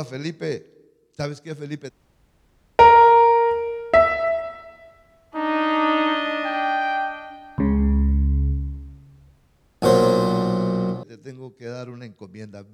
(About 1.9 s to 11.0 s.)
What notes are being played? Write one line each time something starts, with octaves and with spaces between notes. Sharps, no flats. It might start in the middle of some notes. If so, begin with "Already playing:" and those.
A#4
E5
D4 D#4 D#5
G5
C#2 C#3
B1 A#2 F#3 C5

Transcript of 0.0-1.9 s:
Felipe, ¿sabes qué, Felipe?